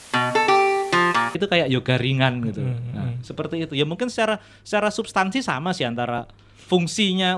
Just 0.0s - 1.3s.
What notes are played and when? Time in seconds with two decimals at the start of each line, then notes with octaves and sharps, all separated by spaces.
0.13 B2
0.35 A4
0.48 G4
0.92 F3
1.14 A#2